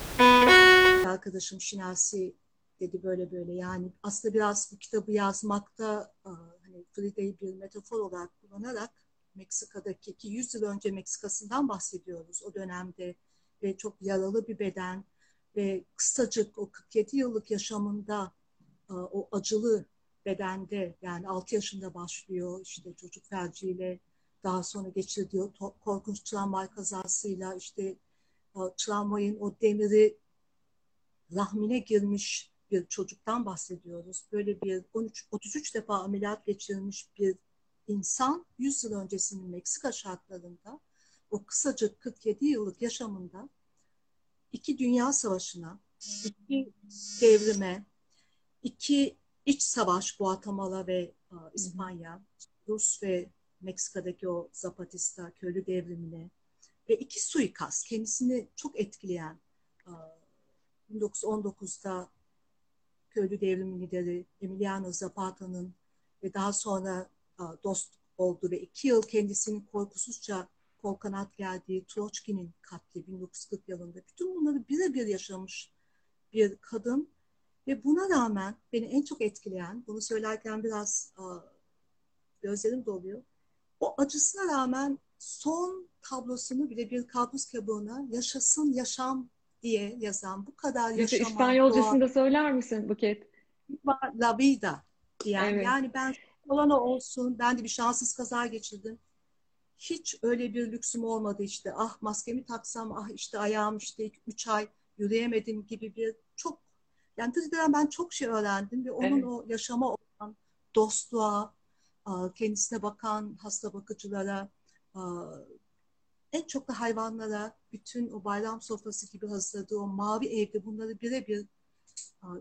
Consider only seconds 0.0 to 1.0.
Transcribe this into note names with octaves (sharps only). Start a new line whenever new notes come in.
B3
F#4